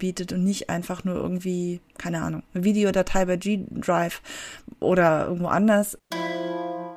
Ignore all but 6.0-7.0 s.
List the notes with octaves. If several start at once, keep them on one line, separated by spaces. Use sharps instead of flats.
F3 E4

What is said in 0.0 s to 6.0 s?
bietet und nicht einfach nur irgendwie, keine Ahnung, eine Videodatei bei G-Drive oder irgendwo anders,